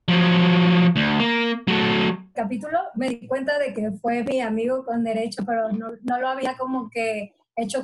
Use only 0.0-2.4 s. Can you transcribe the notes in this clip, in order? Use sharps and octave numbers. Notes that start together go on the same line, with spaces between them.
F3 F#3
D2
A#3
F#3 A3